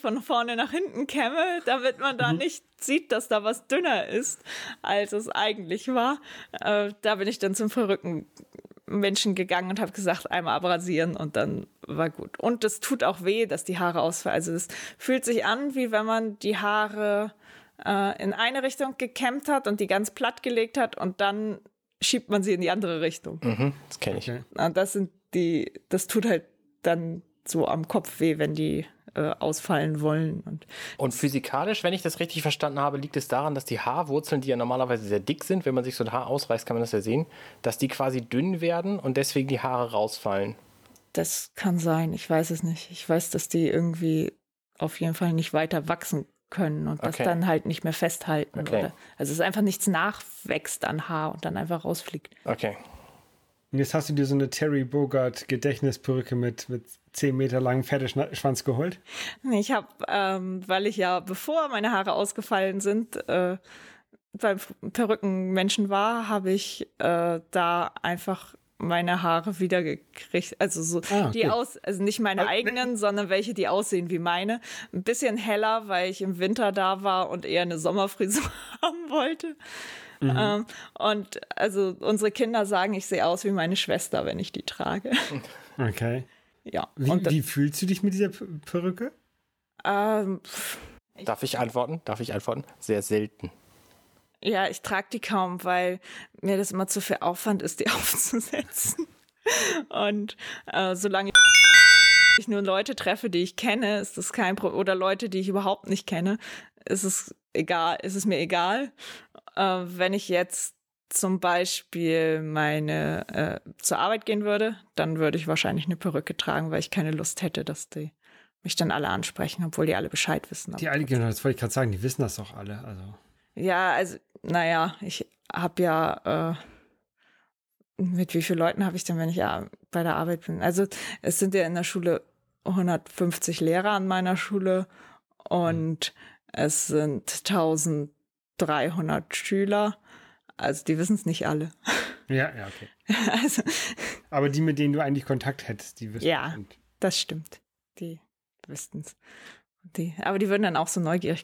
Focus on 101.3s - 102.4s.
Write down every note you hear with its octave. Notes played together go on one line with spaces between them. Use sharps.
F#6
F7
C#7
G6
B6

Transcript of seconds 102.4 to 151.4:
ich nur Leute treffe, die ich kenne, ist das kein Problem. Oder Leute, die ich überhaupt nicht kenne, ist es egal, ist es mir egal. Äh, wenn ich jetzt zum Beispiel meine äh, zur Arbeit gehen würde, dann würde ich wahrscheinlich eine Perücke tragen, weil ich keine Lust hätte, dass die mich dann alle ansprechen, obwohl die alle Bescheid wissen. Die alle, genau, das wollte ich gerade sagen, die wissen das doch alle. Also. Ja, also, naja, ich habe ja, äh, mit wie vielen Leuten habe ich denn, wenn ich ja bei der Arbeit bin? Also es sind ja in der Schule 150 Lehrer an meiner Schule und mhm. es sind 1300 Schüler. Also die wissen es nicht alle. Ja, ja, okay. also, Aber die, mit denen du eigentlich Kontakt hättest, die wissen Ja, das stimmt. Die wüssten es. aber die würden dann auch so neugierig